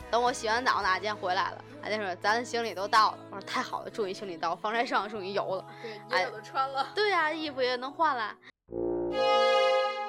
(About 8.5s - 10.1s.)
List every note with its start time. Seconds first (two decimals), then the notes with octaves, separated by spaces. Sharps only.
8.69 A#1
9.13 A#3 G#4 C5